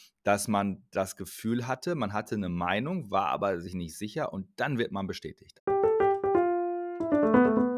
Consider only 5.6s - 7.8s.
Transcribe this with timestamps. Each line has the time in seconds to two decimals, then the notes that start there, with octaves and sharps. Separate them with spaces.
5.67 G4
5.83 A4
6.00 G4
6.24 G4
6.35 F4
7.00 E4
7.12 D4
7.23 A3
7.34 B3
7.45 A3
7.57 B3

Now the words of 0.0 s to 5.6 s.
dass man das Gefühl hatte, man hatte eine Meinung, war aber sich nicht sicher und dann wird man bestätigt.